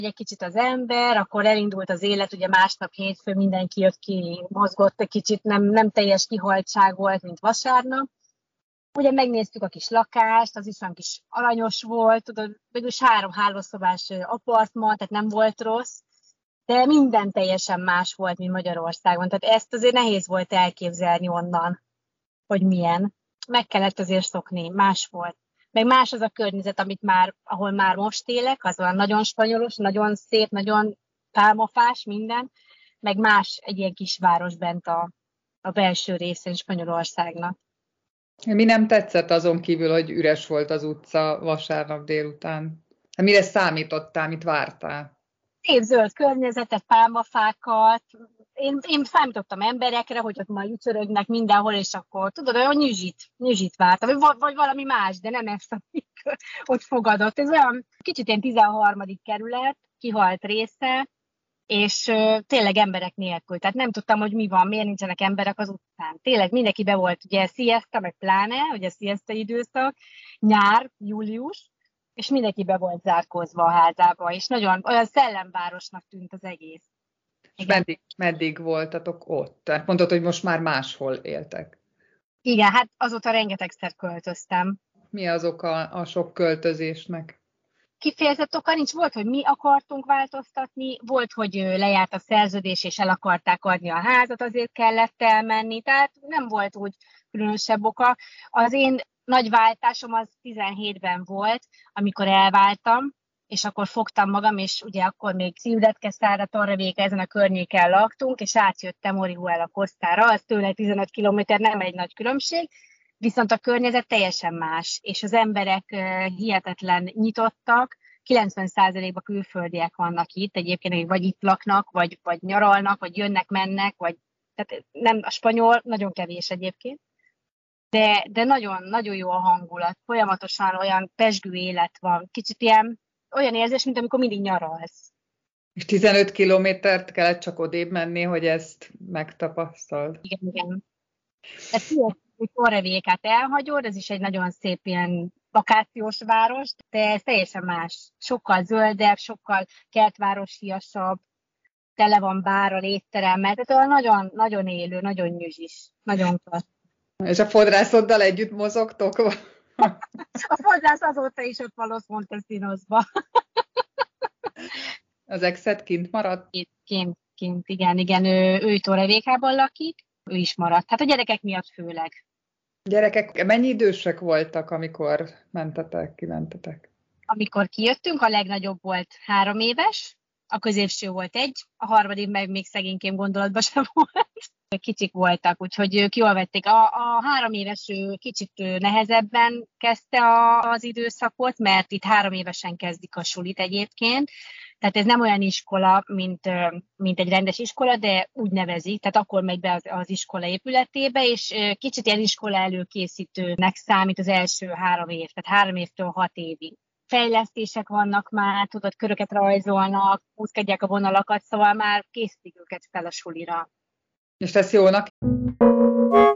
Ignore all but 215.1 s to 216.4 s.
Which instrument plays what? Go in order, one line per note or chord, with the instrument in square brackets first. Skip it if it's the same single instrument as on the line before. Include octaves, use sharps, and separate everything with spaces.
[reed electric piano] C2 A2 B3
A#3 B4 C#5
[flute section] G#4 F5 C#6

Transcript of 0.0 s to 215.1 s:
egy kicsit az ember, akkor elindult az élet, ugye másnap hétfő mindenki jött ki, mozgott egy kicsit, nem, nem teljes kihaltság volt, mint vasárnap. Ugye megnéztük a kis lakást, az is olyan kis aranyos volt, tudod, mégis három hálószobás apartman, tehát nem volt rossz, de minden teljesen más volt, mint Magyarországon. Tehát ezt azért nehéz volt elképzelni onnan, hogy milyen. Meg kellett azért szokni, más volt. Meg más az a környezet, amit már, ahol már most élek, az olyan nagyon spanyolos, nagyon szép, nagyon pálmafás, minden, meg más egy ilyen kisváros bent a, a belső részén Spanyolországnak. Mi nem tetszett azon kívül, hogy üres volt az utca vasárnap délután? Hát mire számítottál, mit vártál? Szép zöld környezetet, pálmafákat. Én, én számítottam emberekre, hogy ott majd ücsörögnek mindenhol, és akkor tudod, olyan nyüzsit, nyüzsit vártam, vagy, vagy valami más, de nem ezt, amik ott fogadott. Ez olyan kicsit ilyen 13. kerület, kihalt része, és tényleg emberek nélkül. Tehát nem tudtam, hogy mi van, miért nincsenek emberek az utcán. Tényleg mindenki be volt, ugye siesta, meg pláne, ugye siesta időszak, nyár, július, és mindenki be volt zárkózva a házába, és nagyon olyan szellemvárosnak tűnt az egész. És meddig, meddig voltatok ott? Tehát mondtad, hogy most már máshol éltek. Igen, hát azóta rengetegszer költöztem. Mi az oka a sok költözésnek? Kifejezett oka nincs. Volt, hogy mi akartunk változtatni, volt, hogy lejárt a szerződés, és el akarták adni a házat, azért kellett elmenni, tehát nem volt úgy különösebb oka. Az én nagy váltásom az 17-ben volt, amikor elváltam, és akkor fogtam magam, és ugye akkor még Ciudat Quesada, Torrevéka ezen a környéken laktunk, és átjöttem Orihuela Cosztára, az tőle 15 km, nem egy nagy különbség, viszont a környezet teljesen más, és az emberek hihetetlen nyitottak, 90%-ban külföldiek vannak itt, egyébként vagy itt laknak, vagy, vagy nyaralnak, vagy jönnek, mennek, vagy tehát nem a spanyol, nagyon kevés egyébként, de, de nagyon, nagyon jó a hangulat, folyamatosan olyan pesgő élet van, kicsit ilyen olyan érzés, mint amikor mindig nyaralsz. És 15 kilométert kellett csak odébb menni, hogy ezt megtapasztald? Igen, igen. Ez hogy Torrevékát elhagyod, ez is egy nagyon szép ilyen vakációs város, de ez teljesen más. Sokkal zöldebb, sokkal kertvárosiasabb, tele van bárral, étteremmel, tehát olyan nagyon, nagyon élő, nagyon nyüzs nagyon klassz. És a fodrászoddal együtt mozogtok? a fodrász azóta is ott van Los Montesinosba. Az exet kint maradt? Kint, kint, igen, igen, ő, ő Torrevékában lakik, ő is maradt. Hát a gyerekek miatt főleg. Gyerekek mennyi idősek voltak, amikor mentetek, kimentetek? Amikor kijöttünk, a legnagyobb volt három éves, a középső volt egy, a harmadik meg még szegényként gondolatban sem volt. Kicsik voltak, ők jól vették. A, a három éves ő kicsit nehezebben kezdte a, az időszakot, mert itt három évesen kezdik a sulit egyébként, tehát ez nem olyan iskola, mint, mint egy rendes iskola, de úgy nevezik, tehát akkor megy be az, az iskola épületébe, és kicsit ilyen iskola előkészítőnek számít az első három év, tehát három évtől hat évig fejlesztések vannak már, tudod, köröket rajzolnak, húzkedják a vonalakat, szóval már készítik őket fel a sulira. És ezt jónak